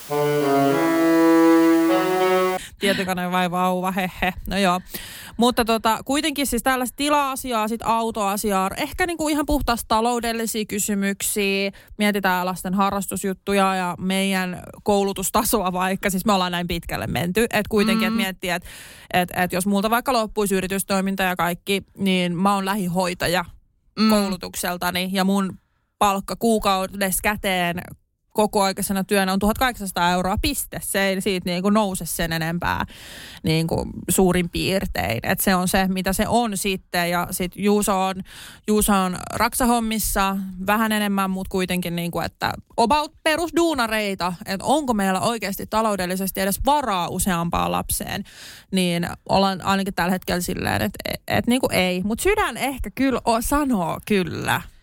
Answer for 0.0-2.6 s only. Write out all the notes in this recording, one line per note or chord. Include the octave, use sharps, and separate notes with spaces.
D3
C#3
E3
F#3
F#3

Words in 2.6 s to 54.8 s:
Tietokone vai vauva, hehe. No joo. Mutta tota, kuitenkin siis tällaista tila-asiaa, sitten autoasiaa, ehkä niinku ihan puhtaasti taloudellisia kysymyksiä. Mietitään lasten harrastusjuttuja ja meidän koulutustasoa vaikka. Siis me ollaan näin pitkälle menty. Että kuitenkin, mm. että miettii, että et, et jos multa vaikka loppuisi yritystoiminta ja kaikki, niin mä oon lähihoitaja mm. koulutukseltani ja mun palkka kuukaudessa käteen kokoaikaisena työnä on 1800 euroa piste. Se ei siitä niin kuin nouse sen enempää niin kuin suurin piirtein. Et se on se, mitä se on sitten. Ja sitten Juuso on, Juuso on raksahommissa vähän enemmän, mutta kuitenkin niin kuin, että about perusduunareita, että onko meillä oikeasti taloudellisesti edes varaa useampaan lapseen, niin ollaan ainakin tällä hetkellä silleen, että et, et, niin kuin ei. Mutta sydän ehkä kyllä sanoo kyllä.